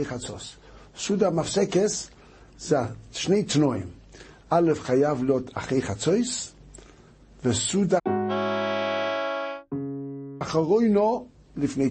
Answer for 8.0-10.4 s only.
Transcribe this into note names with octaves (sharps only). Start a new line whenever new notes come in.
G#2 F#4
C#4 E4
C#3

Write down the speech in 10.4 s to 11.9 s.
אחרונו לפני